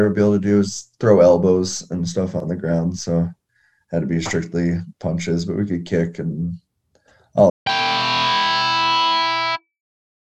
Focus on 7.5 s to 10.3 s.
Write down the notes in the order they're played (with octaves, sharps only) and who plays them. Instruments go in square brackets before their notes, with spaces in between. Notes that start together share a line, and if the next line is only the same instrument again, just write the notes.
[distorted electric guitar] E4 G5